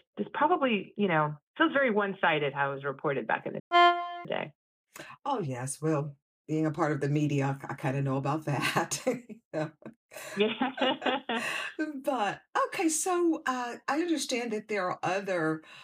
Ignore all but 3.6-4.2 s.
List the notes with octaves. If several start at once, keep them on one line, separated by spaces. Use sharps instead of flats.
F4